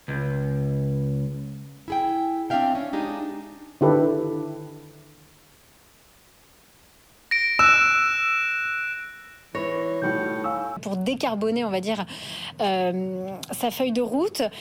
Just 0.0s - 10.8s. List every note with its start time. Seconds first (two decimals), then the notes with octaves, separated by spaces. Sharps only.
0.08 C#2
1.88 E4 G#4 G5
2.50 C4 D4 F4 E5 F5 G5
2.75 C#4
2.93 G#3 D4 D#4 G4 G#4
3.81 D3 D#3 E4 G4 A4 B4
7.31 A#6 D7
7.59 E6 F#6 E7
9.55 E3 C#5 A#6
10.02 A2 D#3 G3 F#4 G6 C#7
10.44 F5 G#5 C#6 E6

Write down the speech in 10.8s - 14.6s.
pour décarboner, on va dire, euh, sa feuille de route.